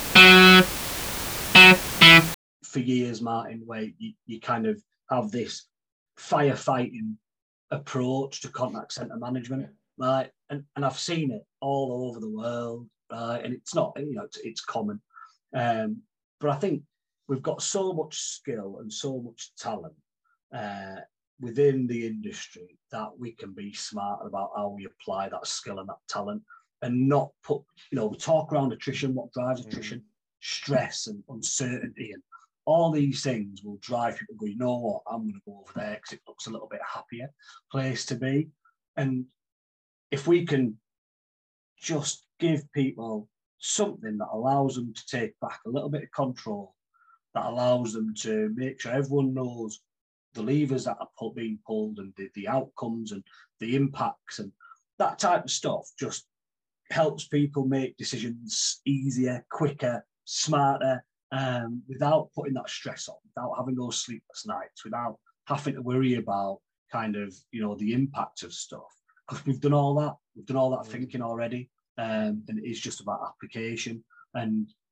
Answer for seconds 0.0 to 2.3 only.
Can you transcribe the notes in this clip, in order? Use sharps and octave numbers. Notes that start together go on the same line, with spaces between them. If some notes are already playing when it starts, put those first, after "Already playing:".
F#3
F#3
E3